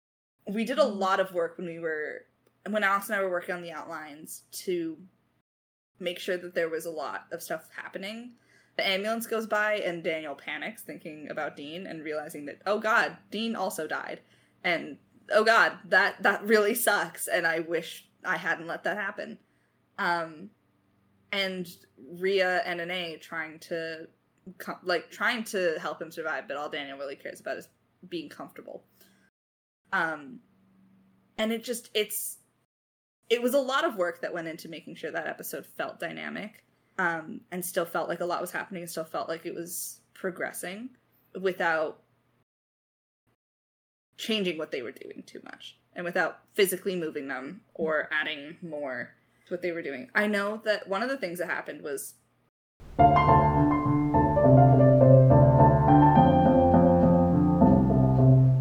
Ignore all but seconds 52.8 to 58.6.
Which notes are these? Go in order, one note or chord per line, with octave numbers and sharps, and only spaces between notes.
D2 F5
C6
D2 A5
D3
C6
D3
D2 A5
D5
C3
F5
C3
D5
C3 C5
D2 D5
D2 A5
D3 G5
A5
F2 G5
F2
F2
F2
D3
C2 A5
C3
C3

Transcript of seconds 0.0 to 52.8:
we did a lot of work when we were when Alex and I were working on the outlines to make sure that there was a lot of stuff happening. The ambulance goes by and Daniel panics thinking about Dean and realizing that oh god, Dean also died. And oh god, that that really sucks and I wish I hadn't let that happen. Um and Rhea and Anae trying to like trying to help him survive, but all Daniel really cares about is being comfortable. Um and it just it's it was a lot of work that went into making sure that episode felt dynamic um, and still felt like a lot was happening and still felt like it was progressing without changing what they were doing too much and without physically moving them or adding more to what they were doing. I know that one of the things that happened was